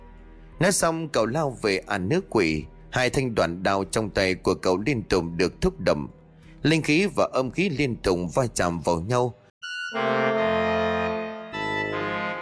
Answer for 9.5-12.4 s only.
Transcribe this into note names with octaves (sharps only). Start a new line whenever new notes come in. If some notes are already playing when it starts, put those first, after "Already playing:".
F6 F#6
C3 A3 A#3 C4
F2 F3 D#5
G#1 A5 B5 E6
F3 G#3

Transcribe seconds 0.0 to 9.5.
Nói xong, cậu lao về ăn nước quỷ. Hai thanh đoạn đao trong tay của cậu liên tục được thúc đậm. Linh khí và âm khí liên tục va chạm vào nhau,